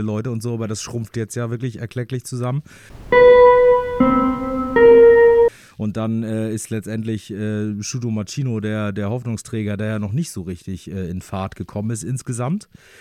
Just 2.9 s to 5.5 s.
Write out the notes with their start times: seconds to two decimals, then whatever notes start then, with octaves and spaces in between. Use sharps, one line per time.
3.12 B4
4.00 C4
4.76 A#4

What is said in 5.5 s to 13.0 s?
Und dann äh, ist letztendlich äh, Shudo Machino der, der Hoffnungsträger, der ja noch nicht so richtig äh, in Fahrt gekommen ist insgesamt.